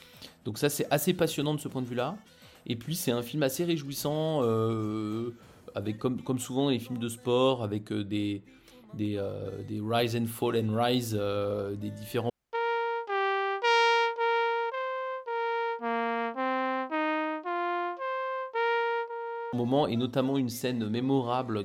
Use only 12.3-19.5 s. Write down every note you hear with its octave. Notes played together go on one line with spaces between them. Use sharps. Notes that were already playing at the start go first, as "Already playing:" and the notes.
A#4
G4
A#4
A#4
C5
A#4
A#3
C4
D#4
F4
C5
A#4
A#4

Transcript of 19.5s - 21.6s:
moments, et notamment une scène mémorable